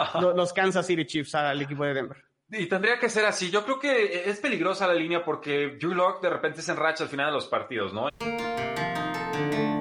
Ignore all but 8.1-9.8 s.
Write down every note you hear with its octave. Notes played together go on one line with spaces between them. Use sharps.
A#3
F4
C3
F3
D#4
A4
D3
A3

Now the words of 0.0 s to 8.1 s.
los Kansas City Chiefs al equipo de Denver. Y tendría que ser así. Yo creo que es peligrosa la línea porque Drew Locke de repente se enracha al final de los partidos, ¿no?